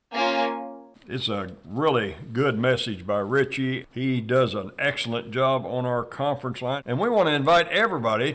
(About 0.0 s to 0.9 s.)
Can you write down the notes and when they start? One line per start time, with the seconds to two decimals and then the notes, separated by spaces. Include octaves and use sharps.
0.14 A#3 C#4 F4 G#5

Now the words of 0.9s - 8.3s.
it's a really good message by Richie. He does an excellent job on our conference line, and we want to invite everybody